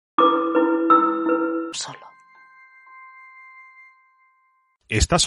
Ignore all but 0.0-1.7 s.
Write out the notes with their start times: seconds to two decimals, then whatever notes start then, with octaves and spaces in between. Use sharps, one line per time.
0.18 E4 B4 D6
0.55 E4 B4
0.90 E4 B4 E6
1.26 E4 B4